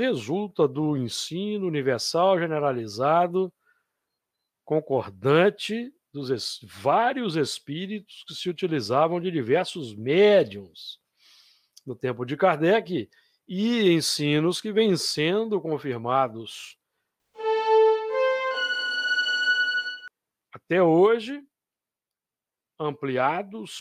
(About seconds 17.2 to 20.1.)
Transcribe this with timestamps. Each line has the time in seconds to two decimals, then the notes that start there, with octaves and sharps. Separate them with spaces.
17.40 A4
18.13 C5
18.61 F#6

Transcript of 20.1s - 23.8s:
até hoje, ampliados,